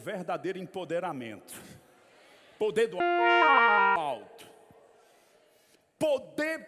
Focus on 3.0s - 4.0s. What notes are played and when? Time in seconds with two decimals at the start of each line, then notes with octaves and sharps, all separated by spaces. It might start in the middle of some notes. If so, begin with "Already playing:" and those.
Already playing: F4
3.19 A#4
3.42 D#4
3.48 C#4
3.54 C4
3.58 A#3
3.68 G#3
3.77 G3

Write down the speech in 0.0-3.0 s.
verdadeiro empoderamento. Poder do